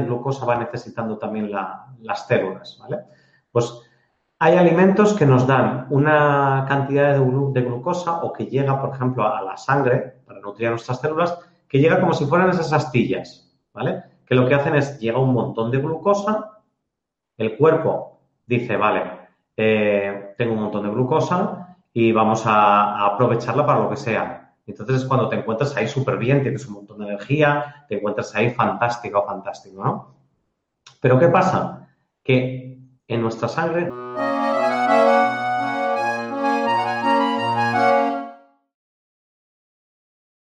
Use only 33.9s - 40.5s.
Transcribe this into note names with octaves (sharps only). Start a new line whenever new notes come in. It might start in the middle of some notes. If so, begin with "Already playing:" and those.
Already playing: B2
A#3 C#4 D#5
D#5
B2 E5
G#5
F#5
A#3 C#4 E5
F#5
B2
A#3 C#4
A#2 G#5
A#3 C#4
G#5
A#2 A#5
F#5
G#5
A#3 C#4 A#5
B5
A#2 A#5
G#5
A#3 C#4 F#5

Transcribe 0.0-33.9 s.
glucosa va necesitando también las células. ¿vale? Pues hay alimentos que nos dan una cantidad de, glucosa o que llega, por ejemplo, a la sangre para nutrir a nuestras células, que llega como si fueran esas astillas, ¿vale? Que lo que hacen es llega un montón de glucosa, el cuerpo dice, vale, eh, tengo un montón de glucosa y vamos a, aprovecharla para lo que sea. Entonces es cuando te encuentras ahí súper bien, tienes un montón de energía, te encuentras ahí fantástico, fantástico, ¿no? Pero ¿qué pasa? Que en nuestra sangre